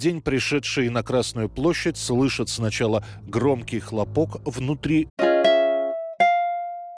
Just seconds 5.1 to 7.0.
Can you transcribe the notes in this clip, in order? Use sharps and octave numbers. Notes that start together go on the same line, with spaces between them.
C#4 F4 G#4 D#5
E5
F5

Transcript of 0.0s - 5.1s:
день пришедшие на Красную площадь слышат сначала громкий хлопок внутри